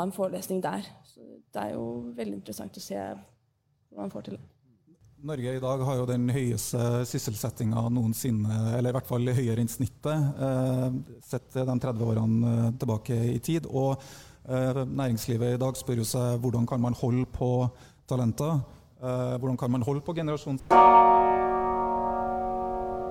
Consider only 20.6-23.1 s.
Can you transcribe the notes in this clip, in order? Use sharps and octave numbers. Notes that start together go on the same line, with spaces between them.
F#3 A#3 D5 D#5